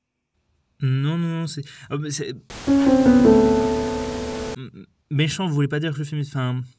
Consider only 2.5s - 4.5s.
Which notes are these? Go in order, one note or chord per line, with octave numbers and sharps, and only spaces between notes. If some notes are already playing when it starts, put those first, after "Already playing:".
C#4
C4
B3
A3